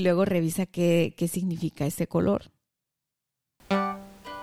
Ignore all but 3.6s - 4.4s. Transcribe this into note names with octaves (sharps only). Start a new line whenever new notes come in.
G3 G4 D5 F#5 A5
D4 G4 B4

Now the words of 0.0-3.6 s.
luego revisa qué, qué significa ese color.